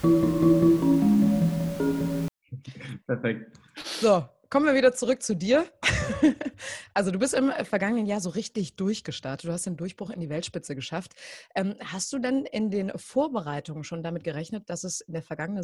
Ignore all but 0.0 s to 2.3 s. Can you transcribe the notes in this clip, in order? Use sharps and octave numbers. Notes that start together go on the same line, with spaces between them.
E3 E4
E3 D#4
E3 E4
E3 E4
C#4
G#3
E3
E3
E3
C#4 G#4
E3